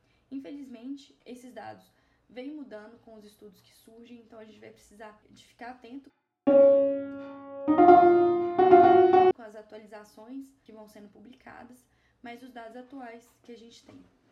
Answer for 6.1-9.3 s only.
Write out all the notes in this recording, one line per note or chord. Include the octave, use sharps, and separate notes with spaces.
C#4
D#4
F4
F4
F#4
F4
F#4
F#4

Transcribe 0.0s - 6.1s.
Infelizmente, esses dados vêm mudando com os estudos que surgem, então a gente vai precisar de ficar atento